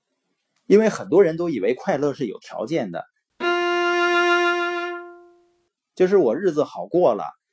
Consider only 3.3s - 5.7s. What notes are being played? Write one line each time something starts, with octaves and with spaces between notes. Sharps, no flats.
F4